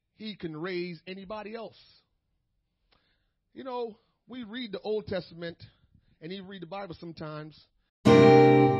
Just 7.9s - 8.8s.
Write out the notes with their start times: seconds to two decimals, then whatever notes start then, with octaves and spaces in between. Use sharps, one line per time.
8.05 A2 C3 C4 D4 G4 A#4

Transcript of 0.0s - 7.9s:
he can raise anybody else. You know, we read the Old Testament and even read the Bible sometimes,